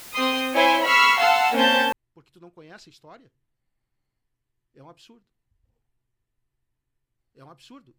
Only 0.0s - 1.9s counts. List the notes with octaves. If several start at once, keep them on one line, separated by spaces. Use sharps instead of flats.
C4 C6 D#6
E4 C5 C#5 E5 G#5 C6
B5 C#6 E6 F6 B6 C7
F5 F#5 A5 C6 E6
A#3 C4 C#4 C5 A5 G6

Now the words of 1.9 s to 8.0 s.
porque tu não conhece a história, é um absurdo. É um absurdo.